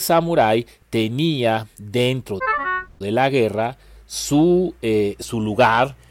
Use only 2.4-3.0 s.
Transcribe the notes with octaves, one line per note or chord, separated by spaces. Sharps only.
C5
A4
D5
C#4
F#4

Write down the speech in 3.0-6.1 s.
de la guerra su, eh, su lugar